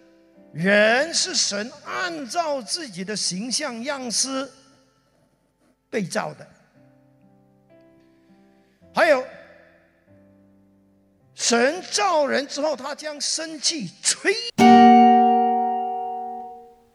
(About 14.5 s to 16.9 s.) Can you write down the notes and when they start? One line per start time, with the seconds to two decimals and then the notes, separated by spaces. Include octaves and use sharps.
14.58 A#3 G4 A#4 F#5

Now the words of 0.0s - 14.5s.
人是神按照自己的形象样式被造的，还有神造人之后，他将生气吹